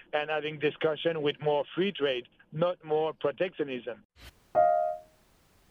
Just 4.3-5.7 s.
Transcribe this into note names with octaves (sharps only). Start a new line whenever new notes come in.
D#5 F5